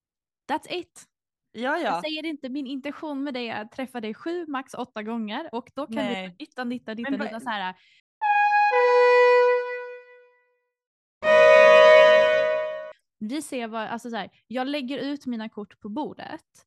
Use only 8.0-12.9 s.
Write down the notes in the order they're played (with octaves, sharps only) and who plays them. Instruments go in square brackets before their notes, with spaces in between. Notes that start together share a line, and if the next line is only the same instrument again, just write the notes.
[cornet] G#5
B4
[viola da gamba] B4 C#5 D#5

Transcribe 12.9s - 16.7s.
Vi ser vad, alltså så här, jag lägger ut mina kort på bordet